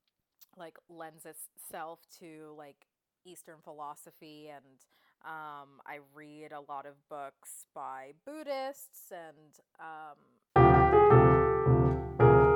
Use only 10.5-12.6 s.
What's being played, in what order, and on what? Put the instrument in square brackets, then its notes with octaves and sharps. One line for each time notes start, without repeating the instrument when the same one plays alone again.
[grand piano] D2 C3 F3 G4
G4
G#4
D2 C3 F3 G4 A4
D2 C3 F3
D2 C3 F3 G#4 A#4